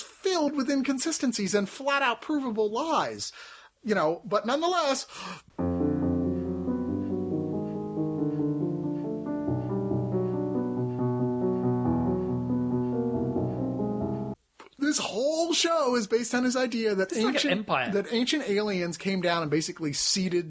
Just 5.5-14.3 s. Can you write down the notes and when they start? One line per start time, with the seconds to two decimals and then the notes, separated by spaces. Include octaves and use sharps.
5.59 F2
5.80 D3
6.02 F2
6.23 F#3
6.45 F#3
6.67 B3
6.88 G2
7.10 F#3
7.31 D#3
7.53 G#3
7.75 G#3
7.96 D#3
8.18 D3
8.39 D3
8.61 F3
8.83 D4
9.04 A3
9.26 D4
9.47 B1
9.69 G3
9.91 B1
10.12 F#3
10.33 D4
10.55 B3
10.77 B2
10.99 B2
11.19 B2
11.41 F#3
11.63 B2
11.85 E2
12.06 F#3
12.28 B2
12.49 B3
12.71 B2
12.92 A#3
13.14 C2
13.36 B1
13.58 C4
13.79 G#3
14.00 C2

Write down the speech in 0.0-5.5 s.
filled with inconsistencies and flat-out provable lies. You know, but nonetheless.